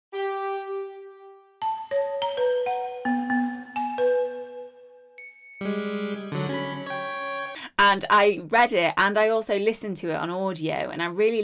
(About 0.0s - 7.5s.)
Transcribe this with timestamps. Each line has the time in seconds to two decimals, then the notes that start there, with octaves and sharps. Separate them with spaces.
0.13 G4
1.62 A5
1.91 C#5
2.22 A#5
2.37 B4
2.66 F#5
3.05 B3
3.30 B3
3.76 G#5
3.98 B4
5.18 C#7
5.61 G3 G#3
6.32 D3 F#3
6.49 C#4 B5
6.87 C#5 G5